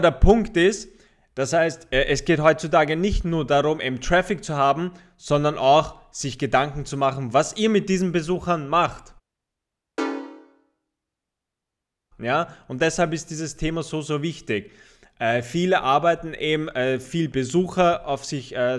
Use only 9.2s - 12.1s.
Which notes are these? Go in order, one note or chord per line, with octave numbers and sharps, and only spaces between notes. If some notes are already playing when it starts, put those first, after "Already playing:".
C#4 D#4 F4 G4 A4 B4